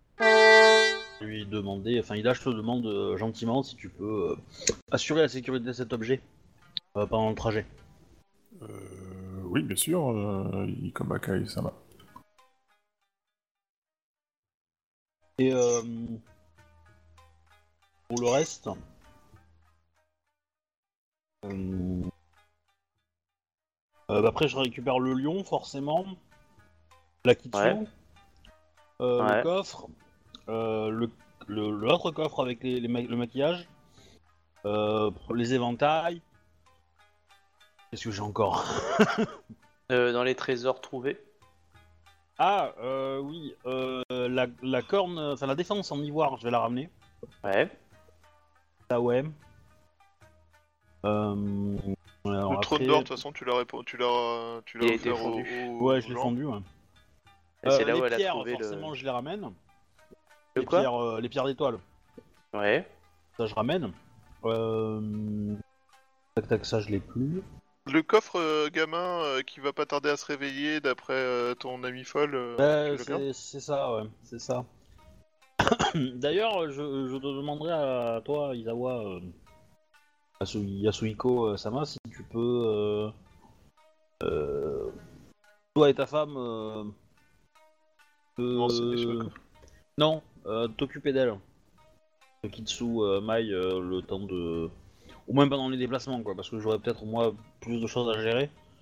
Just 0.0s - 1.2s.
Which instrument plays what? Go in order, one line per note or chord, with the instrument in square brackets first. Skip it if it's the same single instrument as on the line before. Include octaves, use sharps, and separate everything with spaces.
[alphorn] A3 [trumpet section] G4